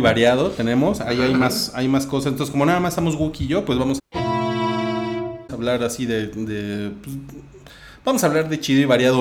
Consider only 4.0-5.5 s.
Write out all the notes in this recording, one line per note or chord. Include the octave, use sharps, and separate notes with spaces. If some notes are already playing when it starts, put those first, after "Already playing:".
F1 A#2 A3 E4 F4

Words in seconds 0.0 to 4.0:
variado tenemos, ahí hay más, hay más cosas. Entonces, como nada más estamos Wookie y yo, pues vamos